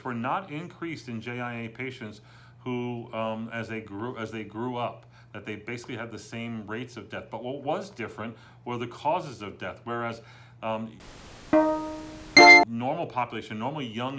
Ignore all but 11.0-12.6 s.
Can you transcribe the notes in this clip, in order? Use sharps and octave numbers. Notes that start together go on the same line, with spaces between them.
D#4
D4 F4 A4 C7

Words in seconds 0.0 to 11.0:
were not increased in JIA patients who, um, as they grew as they grew up, that they basically had the same rates of death. But what was different were the causes of death. Whereas um,